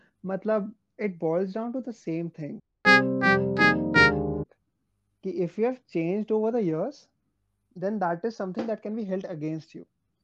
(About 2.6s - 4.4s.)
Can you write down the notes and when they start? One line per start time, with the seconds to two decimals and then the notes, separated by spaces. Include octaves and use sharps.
2.85 C3 G3 C4 G#4
3.22 F2 C3 G3 G4
3.59 F2 D#3 G3 A#3 D#4 G#4
3.95 D#2 D3 G#3 D4 A#4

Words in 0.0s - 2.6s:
matlab, it boils down to the same thing.